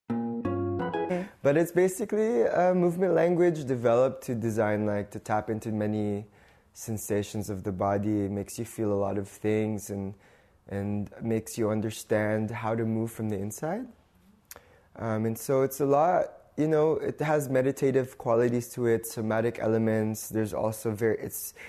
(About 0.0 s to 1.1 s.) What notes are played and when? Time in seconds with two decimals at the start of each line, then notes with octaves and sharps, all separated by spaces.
0.10 A#2 A#3
0.45 G2 C#4 F4
0.79 F2 B4 F#5 B5
0.94 E4 G#4 B4 G#5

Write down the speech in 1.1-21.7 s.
But it's basically a movement language developed to design, like, to tap into many sensations of the body. It makes you feel a lot of things and, and makes you understand how to move from the inside. Um, and so it's a lot, you know, it has meditative qualities to it, somatic elements. There's also very, it's,